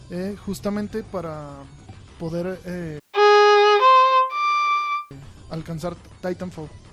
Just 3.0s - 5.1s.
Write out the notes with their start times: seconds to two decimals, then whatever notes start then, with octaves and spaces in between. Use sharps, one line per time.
3.16 G#4
3.81 C5
4.33 D6